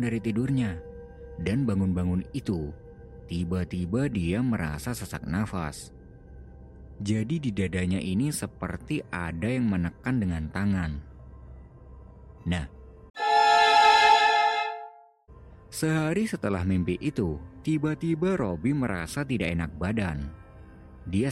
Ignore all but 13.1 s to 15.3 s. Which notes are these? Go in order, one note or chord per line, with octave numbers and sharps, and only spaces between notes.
A4 F5 G#5 E6 A6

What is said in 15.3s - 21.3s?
sehari setelah mimpi itu, tiba-tiba Robi merasa tidak enak badan. Dia